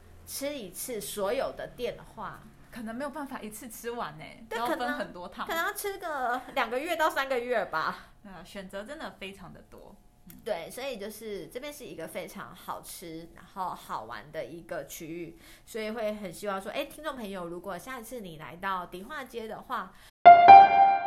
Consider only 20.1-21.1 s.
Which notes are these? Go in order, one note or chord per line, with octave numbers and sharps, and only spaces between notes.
F5
G5